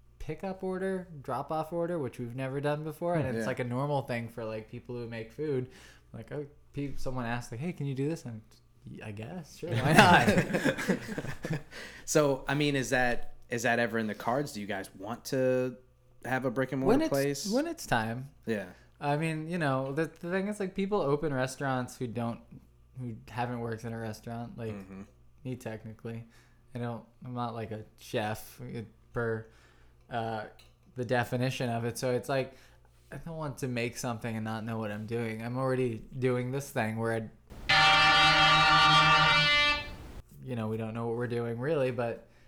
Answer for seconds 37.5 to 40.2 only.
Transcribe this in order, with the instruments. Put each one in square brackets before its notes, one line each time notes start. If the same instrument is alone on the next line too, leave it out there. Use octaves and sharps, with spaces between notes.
[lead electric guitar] D#3 [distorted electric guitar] D4 [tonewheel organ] A#5 D6 F6